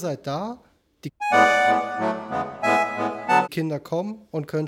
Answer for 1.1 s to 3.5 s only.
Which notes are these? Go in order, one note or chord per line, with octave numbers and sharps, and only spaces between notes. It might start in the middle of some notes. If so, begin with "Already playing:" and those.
G#5
A2 G#3 B3 D5 F#5
A2 G#3 B3
A2 F#3 A3
E2 C#3 G#3 B3
A2 G#3 B3 E5 G#5
A2 G#3 B3
D3 F#3 B3 F#5 A5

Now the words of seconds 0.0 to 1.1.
seid da, die